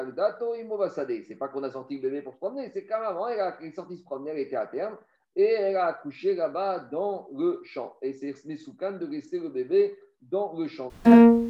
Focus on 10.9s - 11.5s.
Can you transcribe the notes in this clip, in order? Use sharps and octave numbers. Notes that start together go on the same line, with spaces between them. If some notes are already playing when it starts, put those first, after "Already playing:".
A#3